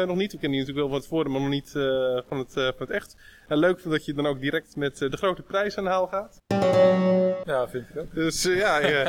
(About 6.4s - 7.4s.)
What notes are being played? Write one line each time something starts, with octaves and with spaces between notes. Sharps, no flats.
G3
F#3
F#3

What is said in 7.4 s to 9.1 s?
Ja, vind ik ook. Dus ja,